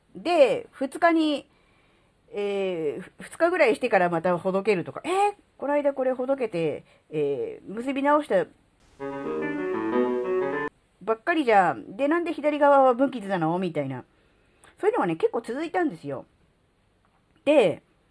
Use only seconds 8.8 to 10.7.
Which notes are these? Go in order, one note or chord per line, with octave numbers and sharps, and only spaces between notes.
C#3
C#3
D#2
D4
F#3
A2
B2
B2
F#3
C#3
D3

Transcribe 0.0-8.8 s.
で、2日に、えー、2日ぐらいしてからまたほどけるとか、えー、この間これほどけて、えー、結び直した